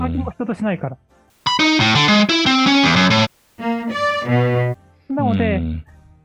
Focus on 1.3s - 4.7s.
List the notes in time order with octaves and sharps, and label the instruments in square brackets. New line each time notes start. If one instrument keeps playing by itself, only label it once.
[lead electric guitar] B5
D#4
A2
D3
G#3
E4
C4
C#4
E2
F#2
A2
[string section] A#3
D5
B2